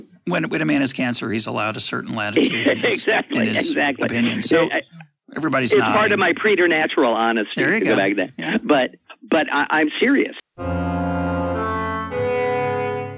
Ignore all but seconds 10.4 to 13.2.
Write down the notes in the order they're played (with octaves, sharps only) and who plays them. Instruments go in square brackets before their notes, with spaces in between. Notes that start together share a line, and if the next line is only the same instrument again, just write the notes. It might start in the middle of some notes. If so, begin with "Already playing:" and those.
[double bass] F2 C#4 [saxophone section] B2 F3
[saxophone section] A3
[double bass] G#2 C#3 [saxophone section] G#3 B3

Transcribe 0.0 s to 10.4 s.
But, when when a man has cancer, he's allowed a certain latitude. In his, exactly, in his exactly. Opinion. So everybody's it's nodding. part of my preternatural honesty There you to go. back then. Yeah. But but I, I'm serious.